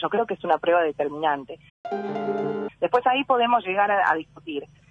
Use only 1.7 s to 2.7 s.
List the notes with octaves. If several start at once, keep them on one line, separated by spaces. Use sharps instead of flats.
F5
G#3 G5
D3
F5
G#3
F5
D3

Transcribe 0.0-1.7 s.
Yo creo que es una prueba determinante.